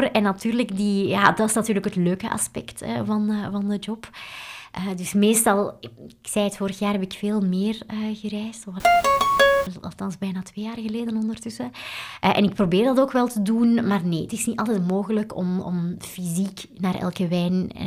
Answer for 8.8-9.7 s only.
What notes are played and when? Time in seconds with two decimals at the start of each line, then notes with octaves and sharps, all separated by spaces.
8.85 F5
9.04 C#5
9.21 C#6
9.39 C#5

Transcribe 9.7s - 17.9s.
Althans, bijna twee jaar geleden ondertussen. en ik probeer dat ook wel te doen. Maar nee, het is niet altijd mogelijk om, om fysiek naar elke, wijn,